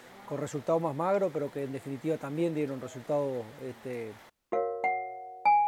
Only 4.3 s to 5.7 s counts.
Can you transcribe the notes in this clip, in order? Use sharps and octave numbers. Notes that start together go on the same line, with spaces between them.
F#4 A#4 C#5 F5
F#5
G#5